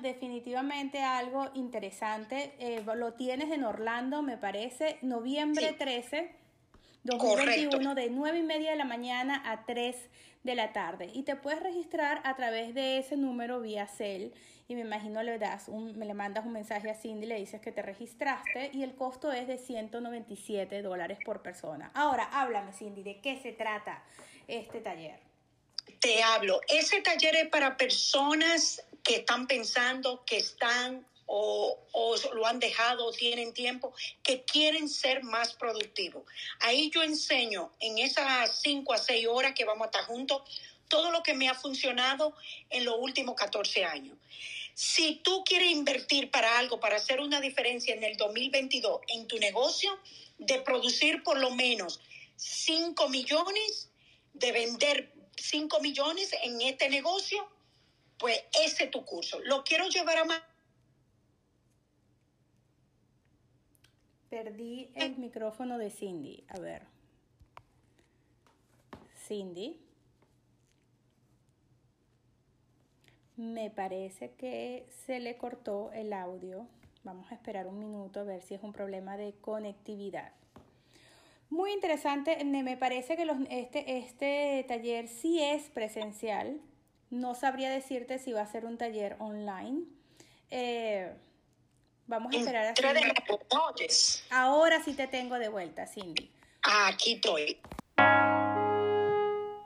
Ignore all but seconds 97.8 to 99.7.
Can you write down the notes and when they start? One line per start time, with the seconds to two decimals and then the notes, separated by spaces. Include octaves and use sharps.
97.98 G#2 C#4 D#4
98.56 G#4